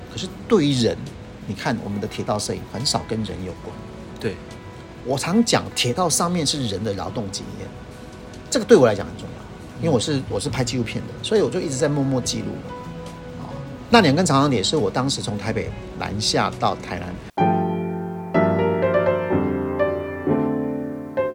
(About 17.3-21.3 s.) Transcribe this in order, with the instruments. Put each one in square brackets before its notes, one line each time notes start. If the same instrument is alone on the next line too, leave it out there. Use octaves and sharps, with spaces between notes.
[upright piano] G2 F3 A3 G5
G2 F3 A#3 D4 E5
A#4
C5
D5
C5
F2 D3 G3
D5
D3 A3 C4
C5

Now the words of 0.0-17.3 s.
可是对于人，你看我们的铁道摄影很少跟人有关。对，我常讲铁道上面是人的劳动经验，这个对我来讲很重要，因为我是我是拍纪录片的，所以我就一直在默默记录。啊，那两根长长铁是我当时从台北南下到台南，